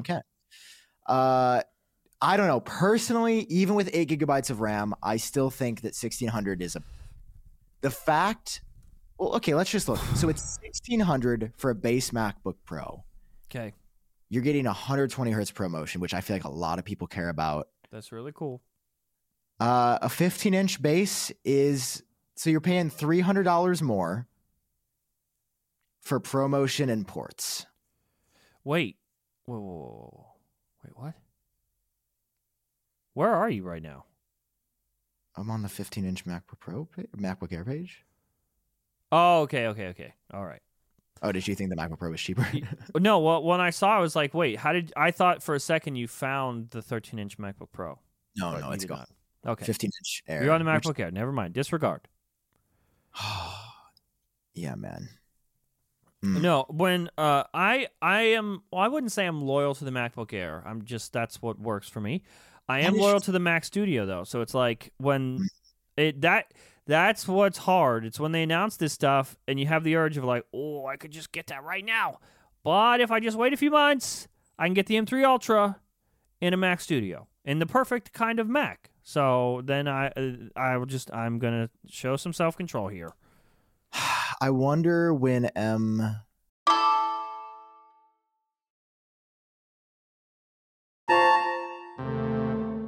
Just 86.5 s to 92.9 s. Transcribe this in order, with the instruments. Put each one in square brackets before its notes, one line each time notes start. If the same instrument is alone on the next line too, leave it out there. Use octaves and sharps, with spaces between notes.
[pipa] E4 A4 [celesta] D6
[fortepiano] F4 C5 C#6 [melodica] A5 A#5
[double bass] D#2 A3 [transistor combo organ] C3